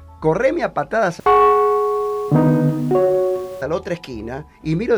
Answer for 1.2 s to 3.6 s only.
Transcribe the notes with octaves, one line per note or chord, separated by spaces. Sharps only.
G#4 F#5 C#6
D3 D#3 B3 D#4
F#4 C#5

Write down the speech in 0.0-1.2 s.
correme a patadas